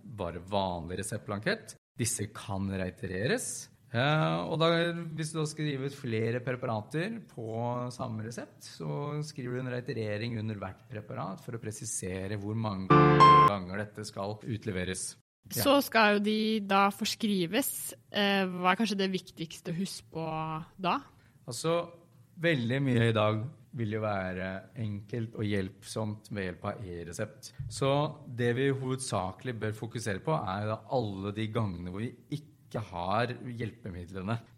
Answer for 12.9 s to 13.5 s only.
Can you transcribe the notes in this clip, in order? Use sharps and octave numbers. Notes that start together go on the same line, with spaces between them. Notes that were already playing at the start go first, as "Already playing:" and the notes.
Already playing: D2 D3 F3 D6
C6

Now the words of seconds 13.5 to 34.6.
ganger dette skal utleveres. Så skal jo de da forskrives. Eh, hva er kanskje det viktigste å huske på da? Altså, veldig mye i dag vil jo være enkelt og hjelpsomt ved hjelp av e-resept. Så det vi hovedsakelig bør fokusere på, er da alle de gangene hvor vi ikke har hjelpemidlene.